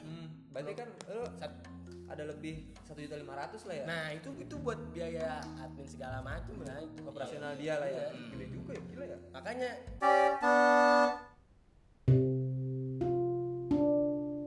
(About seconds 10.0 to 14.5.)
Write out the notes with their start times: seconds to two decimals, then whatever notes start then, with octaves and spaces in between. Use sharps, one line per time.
10.02 C#4 G4 D5
10.42 B3 D4 A5
12.08 C3
13.01 F4
13.71 D4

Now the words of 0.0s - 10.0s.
Hmm, berarti kan lu Sat- ada lebih satu juta lima ratus lah ya Nah, itu itu buat biaya admin segala macam lah itu. operasional dia lah ya Iya. gede juga ya gila ya Makanya